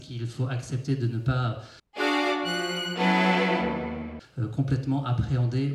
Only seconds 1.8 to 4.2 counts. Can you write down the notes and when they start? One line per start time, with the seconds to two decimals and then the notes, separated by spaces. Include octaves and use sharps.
1.97 D4 F#4 G#4 D5 F5 D6
2.45 F3 F#6
2.96 F#3 B3 C#4 E4 A4 B4
3.60 D#2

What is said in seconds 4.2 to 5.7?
euh, complètement appréhender?